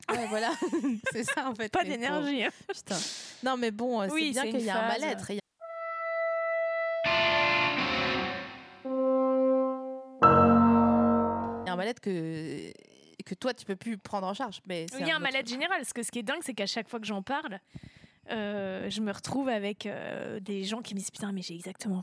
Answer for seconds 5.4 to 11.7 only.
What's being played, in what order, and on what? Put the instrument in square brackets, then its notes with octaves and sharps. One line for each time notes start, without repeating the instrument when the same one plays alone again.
[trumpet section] E5
[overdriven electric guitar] D4 F4
F#3 C4
[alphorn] C4
[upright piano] F#1 E6 [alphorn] A#3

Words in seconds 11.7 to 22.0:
a un mal-être que que toi tu peux plus prendre en charge mais Il y a un autre- mal-être général. Parce que ce qui est dingue, c'est qu'à chaque fois que j'en parle, euh, je me retrouve avec euh, des gens qui me disent Putain, mais j'ai exactement